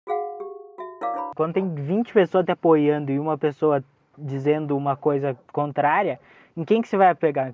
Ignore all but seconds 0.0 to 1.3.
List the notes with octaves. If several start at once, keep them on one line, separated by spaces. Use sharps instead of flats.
F#4 G#4 F5 F#5
G4
F#4 E5
E4 A#4 C#5 D5 F5 D6
D4 E4 B4 C#5 A#5 B5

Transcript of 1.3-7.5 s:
quando tem 20 pessoas te apoiando e uma pessoa dizendo uma coisa contrária, em quem que você vai apegar?